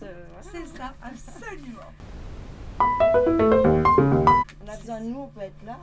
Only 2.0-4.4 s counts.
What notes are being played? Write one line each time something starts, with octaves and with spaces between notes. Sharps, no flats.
B5
E5
B4
E4
A3
C5
D#2
C6
C#3
D#2
B5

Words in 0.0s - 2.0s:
euh, voilà. C'est ça, absolument.